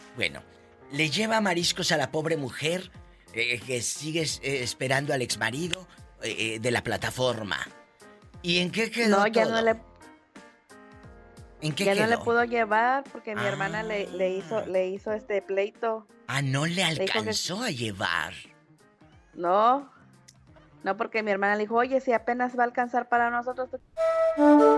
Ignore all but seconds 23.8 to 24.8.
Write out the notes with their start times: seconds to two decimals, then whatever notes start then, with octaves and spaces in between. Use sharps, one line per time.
23.97 E5
24.36 D4
24.58 A4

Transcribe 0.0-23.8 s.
bueno, le lleva mariscos a la pobre mujer eh, que sigue eh, esperando al exmarido eh, eh, de la plataforma. ¿Y en qué quedó No, ya todo? no le ¿En qué ya quedó? no le pudo llevar porque mi Ah. hermana le, le hizo le hizo este pleito. Ah, no le que- alcanzó a llevar. No. No, porque mi hermana le dijo, oye, si apenas va a alcanzar para nosotros, tú